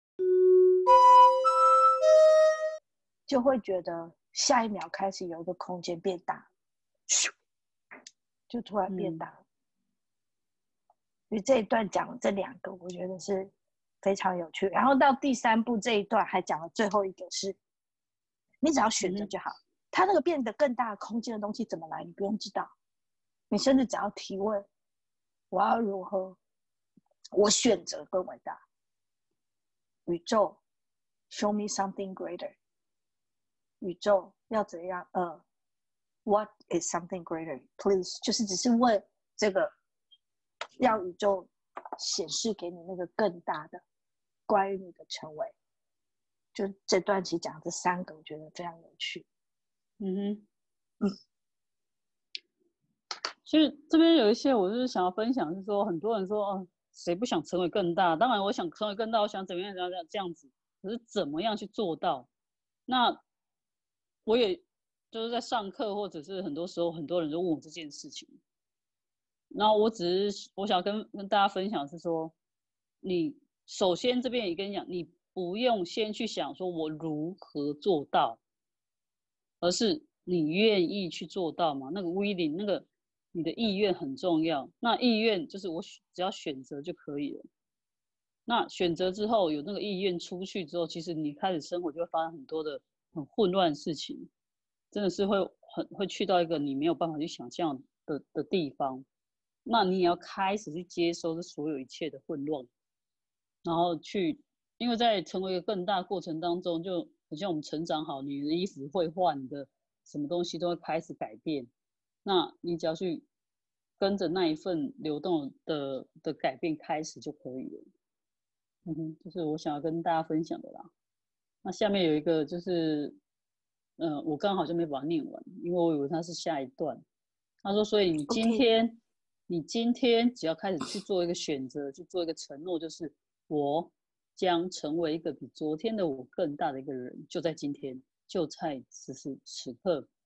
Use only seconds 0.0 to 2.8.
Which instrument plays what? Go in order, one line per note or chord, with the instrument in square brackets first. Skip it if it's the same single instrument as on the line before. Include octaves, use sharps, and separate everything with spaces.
[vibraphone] F#4
[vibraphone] C5 [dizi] B5
[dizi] E6
D#5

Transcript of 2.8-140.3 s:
就会觉得下一秒开始有一个空间变大，咻，就突然变大以这一段讲了这两个，我觉得是非常有趣。然后到第三步这一段还讲了最后一个是，你只要选择就好。它那个变得更大的空间的东西怎么来，你不用知道，你甚至只要提问：我要如何？我选择更伟大。宇宙，show me something greater。宇宙要怎样？呃，What is something greater? Please，就是只是问这个，让宇宙显示给你那个更大的关于你的成为。就这段其实讲这三个，我觉得非常有趣。嗯哼，嗯。其实这边有一些，我就是想要分享，是说很多人说，哦，谁不想成为更大？当然，我想成为更大，我想怎么样，怎么样这样子。可是怎么样去做到？那我也就是在上课，或者是很多时候，很多人就问我这件事情。然后我只是我想跟跟大家分享是说，你首先这边也跟你讲，你不用先去想说我如何做到，而是你愿意去做到吗？那个 willing，那个 你的意愿很重要。那意愿就是我只要选择就可以了。那选择之后有那个意愿出去之后，其实你开始生活就会发生很多的很混乱的事情，真的是会很会去到一个你没有办法去想象的的地方。那你也要开始去接收这所有一切的混乱，然后去，因为在成为一个更大过程当中，就好像我们成长好，你的衣服会换，你的什么东西都会开始改变。那你只要去跟着那一份流动的的改变开始就可以了。嗯哼，就是我想要跟大家分享的啦。那下面有一个就是，嗯、呃，我刚好就没把它念完，因为我以为它是下一段。他说，所以你今天你今天只要开始去做一个选择，去做一个承诺，就是我将成为一个比昨天的我更大的一个人，就在今天，就在此时此刻，